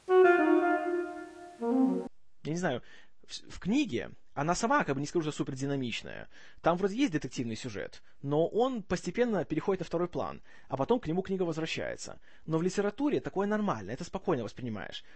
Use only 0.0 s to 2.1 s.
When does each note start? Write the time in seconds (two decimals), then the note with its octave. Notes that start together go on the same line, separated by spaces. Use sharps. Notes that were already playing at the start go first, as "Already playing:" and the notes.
0.09 F#4
0.24 F4
0.38 D#4
0.60 F4
1.61 A#3
1.71 C4
1.86 F#3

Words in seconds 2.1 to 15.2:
я не знаю, в, в книге она сама, как бы не скажу, что супер динамичная. Там вроде есть детективный сюжет, но он постепенно переходит на второй план, а потом к нему книга возвращается. Но в литературе такое нормально, это спокойно воспринимаешь.